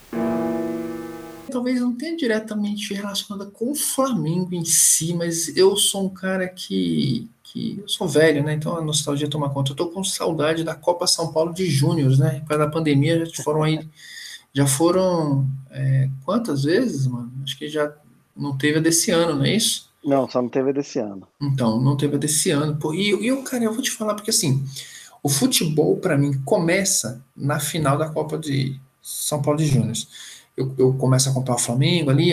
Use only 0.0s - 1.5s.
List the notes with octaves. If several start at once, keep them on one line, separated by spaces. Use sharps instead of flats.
A#2 E3